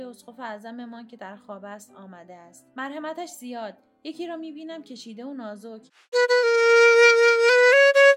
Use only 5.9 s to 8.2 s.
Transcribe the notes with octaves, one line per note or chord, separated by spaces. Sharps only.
B4
B4
A#4
B4
C#5
C#5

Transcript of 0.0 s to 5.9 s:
اسقف اعظممان که در خواب است آمده است. مرحمتش زیاد. یکی را می‌بینم کشیده و نازک